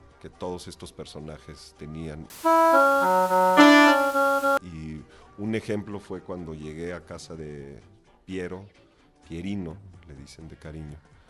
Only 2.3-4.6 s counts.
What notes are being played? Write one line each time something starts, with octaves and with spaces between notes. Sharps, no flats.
E4
C#4
F#3
F#3
D4 E4
C#4
C#4
C#4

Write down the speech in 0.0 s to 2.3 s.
que todos estos personajes tenían.